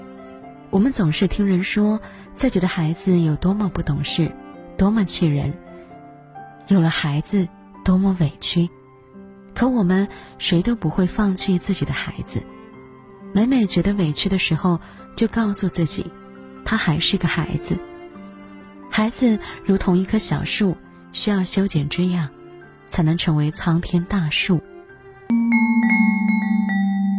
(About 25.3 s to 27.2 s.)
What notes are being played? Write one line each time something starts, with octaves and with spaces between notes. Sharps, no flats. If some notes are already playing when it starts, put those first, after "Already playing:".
Already playing: A#3
A3
G3
A3
A3
G3
G3